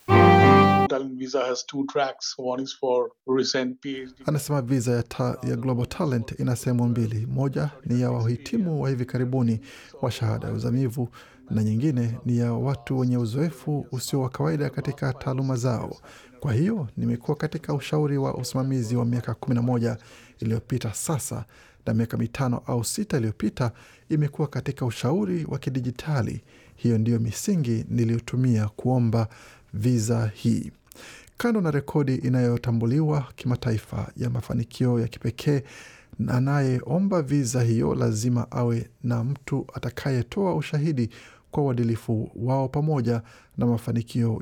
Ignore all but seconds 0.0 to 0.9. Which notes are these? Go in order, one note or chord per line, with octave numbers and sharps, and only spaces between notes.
G2 F3 A#3 G4
G2 D3 G3 C4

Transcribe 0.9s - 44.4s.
Talent Visa has two tracks. One is for recent PhD. Anasema viza ya, ta, ya Global Talent ina sehemu mbili. Moja ni ya wahitimu wa hivi karibuni wa shahada ya uzamivu na nyingine ni ya watu wenye uzoefu usio wa kawaida katika taaluma zao. Kwa hiyo nimekuwa katika ushauri wa usimamizi wa miaka kumi na moja iliyopita sasa, na miaka mitano au sita iliyopita imekuwa katika ushauri wa kidijitali. Hiyo ndiyo misingi niliyotumia kuomba viza hii. Kando na rekodi inayotambuliwa kimataifa ya mafanikio ya kipekee, anayeomba viza hiyo lazima awe na mtu atakayetoa ushahidi kwa uadilifu wao pamoja na mafanikio